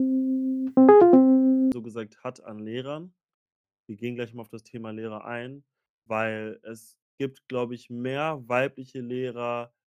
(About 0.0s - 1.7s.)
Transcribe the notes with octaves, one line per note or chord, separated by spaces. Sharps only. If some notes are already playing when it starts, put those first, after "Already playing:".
Already playing: C4
C4
G#4
F4
C4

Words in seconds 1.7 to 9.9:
so gesagt hat an Lehrern. Wir gehen gleich mal auf das Thema Lehrer ein, weil es gibt, glaube ich, mehr weibliche Lehrer